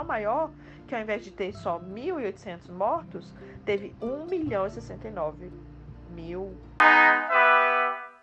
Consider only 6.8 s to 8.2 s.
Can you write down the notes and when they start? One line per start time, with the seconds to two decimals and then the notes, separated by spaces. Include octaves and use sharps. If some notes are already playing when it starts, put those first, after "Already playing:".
Already playing: G#3 B3 D#4
7.30 B3 G4 B4 E5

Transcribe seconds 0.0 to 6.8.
maior que ao invés de ter só 1.800 mortos, teve 1 milhão e 69 mil,